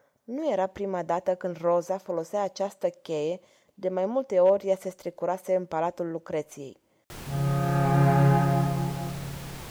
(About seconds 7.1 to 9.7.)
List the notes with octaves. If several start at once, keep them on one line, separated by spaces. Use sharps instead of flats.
C#3 F3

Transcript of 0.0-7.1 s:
Nu era prima dată când Roza folosea această cheie, de mai multe ori ea se strecurase în palatul Lucreției.